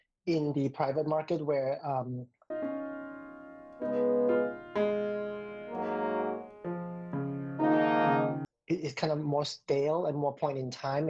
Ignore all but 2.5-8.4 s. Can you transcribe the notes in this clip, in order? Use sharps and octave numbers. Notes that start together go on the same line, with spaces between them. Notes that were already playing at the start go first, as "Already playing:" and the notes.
Already playing: D#4 F4
C#4
C#3 G#3 B3 D#4
F4
G#3
G#2 F#3 A#3
F3
C#3
G#2 D#3 F3 A#3 D#4
D#3
C#3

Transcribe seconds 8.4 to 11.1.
it's kind of more stale and more point in time.